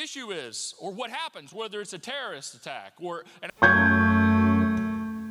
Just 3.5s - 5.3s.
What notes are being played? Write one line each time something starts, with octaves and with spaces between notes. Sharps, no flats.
F#2 A3 C#6 G6 G#6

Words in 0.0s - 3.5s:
issue is or what happens, whether it's a terrorist attack or an